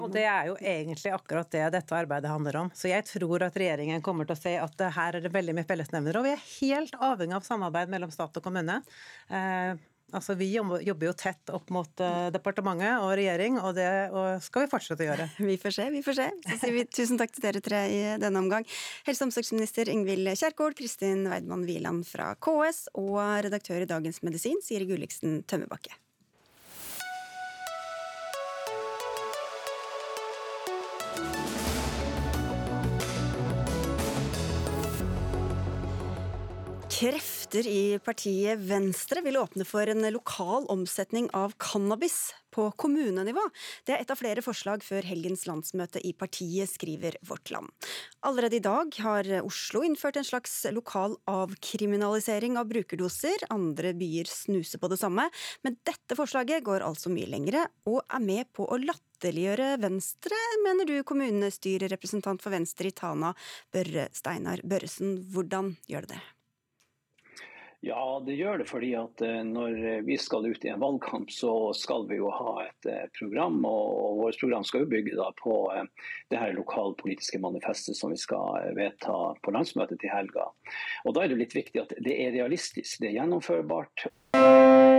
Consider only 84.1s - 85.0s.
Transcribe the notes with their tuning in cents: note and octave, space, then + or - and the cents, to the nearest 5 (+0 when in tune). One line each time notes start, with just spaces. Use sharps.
C4 +10 E5 +0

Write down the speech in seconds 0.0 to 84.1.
og det er jo egentlig akkurat det dette arbeidet handler om. Så jeg tror at regjeringen kommer til å se at her er det veldig mye fellesnevnere. Og vi er helt avhengig av samarbeid mellom stat og kommune. Eh, altså Vi jobber jo tett opp mot uh, departementet og regjering, og det skal vi fortsette å gjøre. Vi får se, vi får se. Så sier vi tusen takk til dere tre i denne omgang. Helse- og omsorgsminister Ingvild Kjerkol, Kristin Weidmann Wieland fra KS og redaktør i Dagens Medisin, Siri Gulliksen Tømmerbakke. Krefter i partiet Venstre vil åpne for en lokal omsetning av cannabis på kommunenivå. Det er et av flere forslag før helgens landsmøte i partiet, skriver Vårt Land. Allerede i dag har Oslo innført en slags lokal avkriminalisering av brukerdoser. Andre byer snuser på det samme. Men dette forslaget går altså mye lengre, og er med på å latterliggjøre Venstre, mener du, kommunestyrerepresentant for Venstre i Tana, Børre Steinar Børresen. Hvordan gjør det det? Ja, det gjør det fordi at eh, når vi skal ut i en valgkamp, så skal vi jo ha et eh, program. Og vårt program skal jo bygge på eh, det her lokalpolitiske manifestet som vi skal vedta på landsmøtet til helga. Og Da er det litt viktig at det er realistisk, det er gjennomførbart